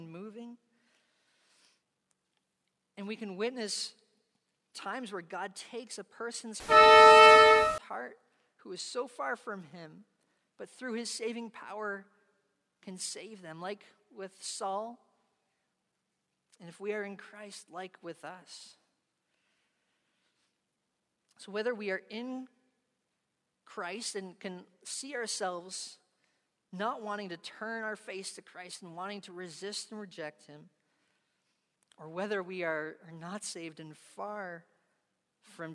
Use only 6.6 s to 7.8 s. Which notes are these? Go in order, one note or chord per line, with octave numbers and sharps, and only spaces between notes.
A4 D#5 E6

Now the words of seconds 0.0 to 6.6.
and moving. And we can witness times where God takes a person's